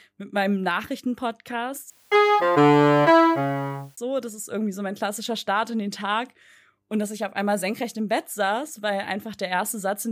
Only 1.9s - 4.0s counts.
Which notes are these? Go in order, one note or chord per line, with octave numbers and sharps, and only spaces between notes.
G#4
F3
D3
E4
C#3